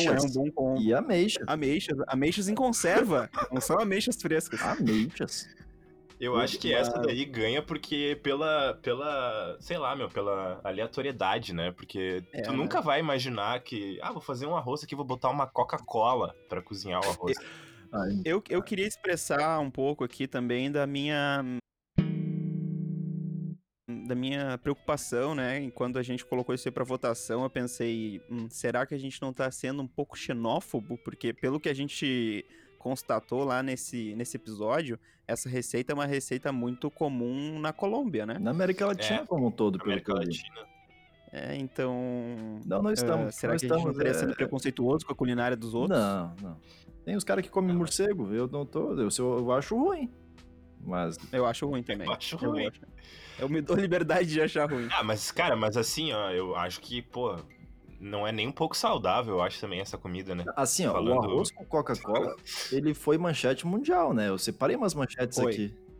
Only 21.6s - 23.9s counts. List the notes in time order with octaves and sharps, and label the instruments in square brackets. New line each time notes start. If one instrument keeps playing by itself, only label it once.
[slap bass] D#3 F#3 G3 A3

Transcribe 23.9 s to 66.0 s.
da minha preocupação, né? Quando a gente colocou isso aí pra votação, eu pensei, hum, será que a gente não tá sendo um pouco xenófobo? Porque pelo que a gente constatou lá nesse, nesse episódio, essa receita é uma receita muito comum na Colômbia, né? Na América Latina é, como um todo, pelo América Latina. É, então. Não, não estamos. Uh, será não que estamos, a gente não estaria sendo é... preconceituoso com a culinária dos outros? Não, não. Tem os caras que comem não, morcego, eu não tô. Eu, eu acho ruim. Mas. Eu acho ruim também. Eu acho ruim. Eu, acho, eu me dou liberdade de achar ruim. Ah, mas, cara, mas assim, ó, eu acho que, pô, não é nem um pouco saudável, eu acho também essa comida, né? Assim, ó, Falando... o arroz com Coca-Cola, ele foi manchete mundial, né? Eu separei umas manchetes foi. aqui.